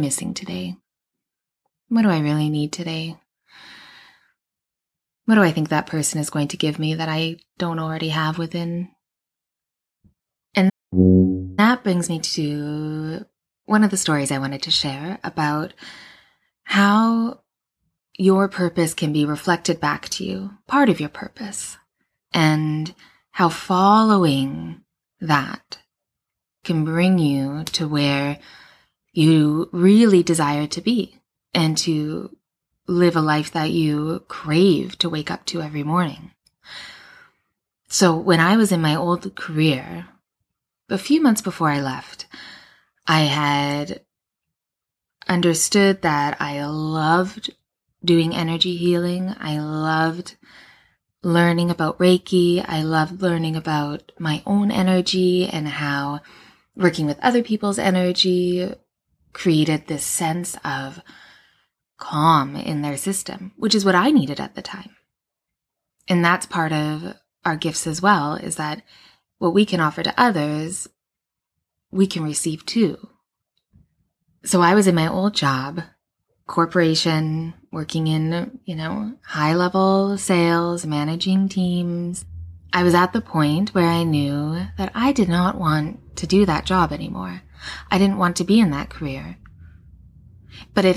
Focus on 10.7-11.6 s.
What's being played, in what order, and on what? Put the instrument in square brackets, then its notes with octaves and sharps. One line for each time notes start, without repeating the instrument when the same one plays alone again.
[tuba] F#2